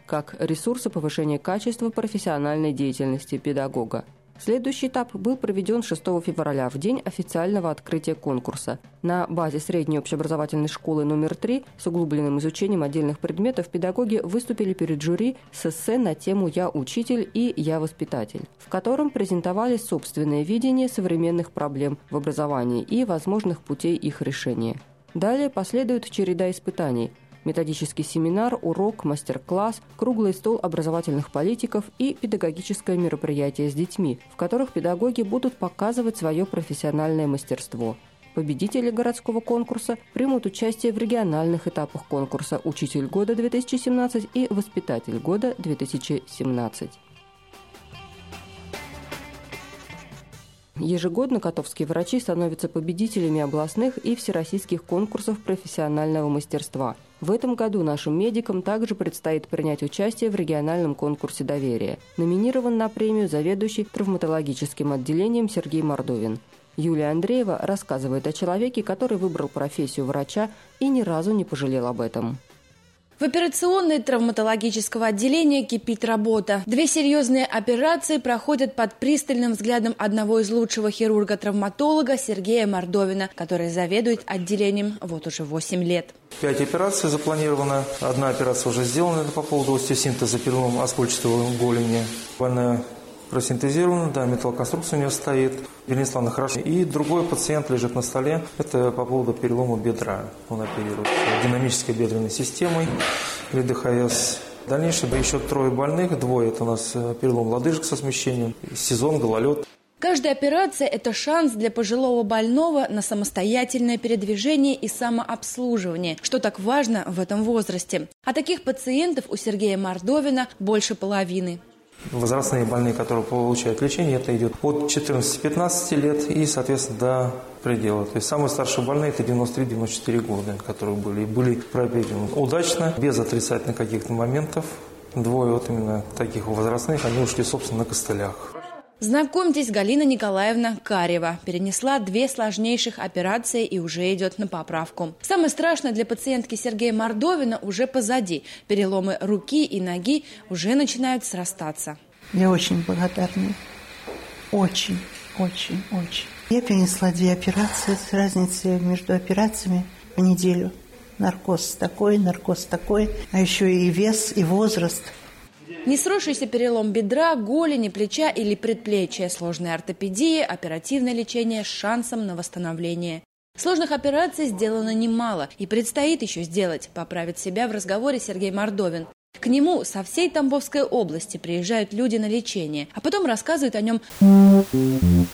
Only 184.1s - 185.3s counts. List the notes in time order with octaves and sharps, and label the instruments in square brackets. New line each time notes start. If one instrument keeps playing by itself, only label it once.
[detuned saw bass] G3
C3
F2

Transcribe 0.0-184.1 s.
как ресурса повышения качества профессиональной деятельности педагога. Следующий этап был проведен 6 февраля, в день официального открытия конкурса. На базе средней общеобразовательной школы номер 3 с углубленным изучением отдельных предметов педагоги выступили перед жюри с эссе на тему «Я учитель» и «Я воспитатель», в котором презентовали собственное видение современных проблем в образовании и возможных путей их решения. Далее последует череда испытаний– методический семинар, урок, мастер-класс, круглый стол образовательных политиков и педагогическое мероприятие с детьми, в которых педагоги будут показывать свое профессиональное мастерство. Победители городского конкурса примут участие в региональных этапах конкурса «Учитель года-2017» и «Воспитатель года-2017». Ежегодно котовские врачи становятся победителями областных и всероссийских конкурсов профессионального мастерства. В этом году нашим медикам также предстоит принять участие в региональном конкурсе доверия. Номинирован на премию заведующий травматологическим отделением Сергей Мордовин. Юлия Андреева рассказывает о человеке, который выбрал профессию врача и ни разу не пожалел об этом. В операционной травматологического отделения кипит работа. Две серьезные операции проходят под пристальным взглядом одного из лучшего хирурга-травматолога Сергея Мордовина, который заведует отделением вот уже 8 лет. Пять операций запланировано. Одна операция уже сделана по поводу остеосинтеза перелома оскольчатого голени. Больная просинтезирована, да, металлоконструкция у нее стоит, перенесла хорошо. И другой пациент лежит на столе, это по поводу перелома бедра. Он оперирует динамической бедренной системой или ДХС. Дальнейшее, да, еще трое больных, двое, это у нас э, перелом лодыжек со смещением, сезон, гололед. Каждая операция– это шанс для пожилого больного на самостоятельное передвижение и самообслуживание, что так важно в этом возрасте. А таких пациентов у Сергея Мордовина больше половины. Возрастные больные, которые получают лечение, это идет от 14-15 лет и, соответственно, до предела. То есть самые старшие больные это 93-94 года, которые были были проведены удачно, без отрицательных каких-то моментов. Двое вот именно таких возрастных, они ушли, собственно, на костылях. Знакомьтесь, Галина Николаевна Карева перенесла две сложнейших операции и уже идет на поправку. Самое страшное для пациентки Сергея Мордовина уже позади. Переломы руки и ноги уже начинают срастаться. Я очень благодарна. Очень, очень, очень. Я перенесла две операции с разницей между операциями в неделю. Наркоз такой, наркоз такой, а еще и вес, и возраст– Несросшийся перелом бедра, голени, плеча или предплечья, сложная ортопедия, оперативное лечение с шансом на восстановление. Сложных операций сделано немало, и предстоит еще сделать, поправить себя в разговоре Сергей Мордовин. К нему со всей Тамбовской области приезжают люди на лечение, а потом рассказывают о нем